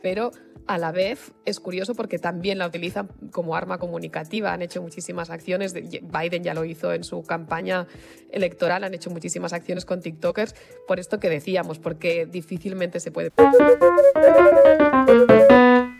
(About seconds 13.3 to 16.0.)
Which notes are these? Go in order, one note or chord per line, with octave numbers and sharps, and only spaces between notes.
C#4 A#4
B4
D4
B4
F4 C5
D5
C#5
D#4
C#5
E4
C#5
F4
D5
E4
C#5
D#4
D4
C4
A#3 C5
B4
A3 C5
C#5
B3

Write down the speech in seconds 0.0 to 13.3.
pero a la vez es curioso porque también la utilizan como arma comunicativa. Han hecho muchísimas acciones, Biden ya lo hizo en su campaña electoral, han hecho muchísimas acciones con TikTokers, por esto que decíamos, porque difícilmente se puede